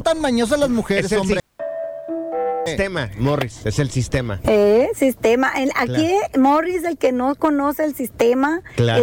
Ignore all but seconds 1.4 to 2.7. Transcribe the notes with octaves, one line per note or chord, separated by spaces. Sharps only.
D5 E5
D5
E4 E5
B4 G5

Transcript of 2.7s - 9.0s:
sistema, Morris, es el sistema. Eh, sistema. El- aquí Morris, el que no conoce el sistema, Claro.